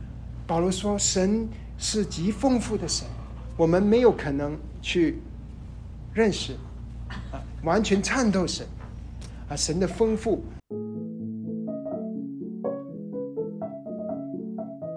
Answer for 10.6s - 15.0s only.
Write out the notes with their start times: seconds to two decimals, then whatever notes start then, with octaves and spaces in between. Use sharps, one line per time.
10.70 A2 G#4
10.94 E3 A3
11.19 A2
11.43 E3 A3
11.67 C#3 D#5
11.85 D#5
11.91 F#3 A3 E5
12.15 C#3
12.41 F#3 A3
12.64 C#3 C#5
12.88 E3 G#3
13.12 C#3 B4
13.36 E3 G#3 A4
13.61 C#3 E5
13.85 A3 D#5
13.89 F#3
13.98 D#5
14.09 C#3 E5
14.33 F#3 A3
14.58 C#3 E5
14.82 E3 D#5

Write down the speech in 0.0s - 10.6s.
保罗说：“神是极丰富的神，我们没有可能去认识啊，完全参透神啊，神的丰富